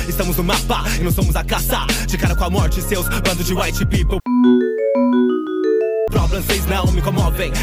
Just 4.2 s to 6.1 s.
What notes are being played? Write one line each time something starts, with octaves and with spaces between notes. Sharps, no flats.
B3
F#4
A4
C#5
B3
F#4
D#4
F#4
A4
E5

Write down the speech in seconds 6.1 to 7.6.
Problems, vocês não me comovem.